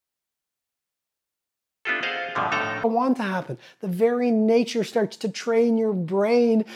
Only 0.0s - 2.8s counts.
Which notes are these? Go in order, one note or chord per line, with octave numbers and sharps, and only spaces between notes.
B3 D4 E4 F4 G4 A4
G#4 C5 D#5 F5 F#5
G2 B2 D3 F3
A2 D3 D#4 A4 G5 A#5